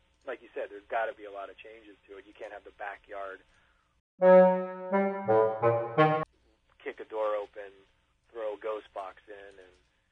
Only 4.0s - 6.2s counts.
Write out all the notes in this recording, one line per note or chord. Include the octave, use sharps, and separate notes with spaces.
F#3
G3
A2
A#2
D#3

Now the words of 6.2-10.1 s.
kick a door open, throw a ghost box in, and